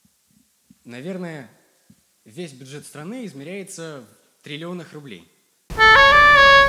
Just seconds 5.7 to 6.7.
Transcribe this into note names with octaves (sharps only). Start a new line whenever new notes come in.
A4
C#5
D5
C#5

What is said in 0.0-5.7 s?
наверное, весь бюджет страны измеряется в триллионах рублей,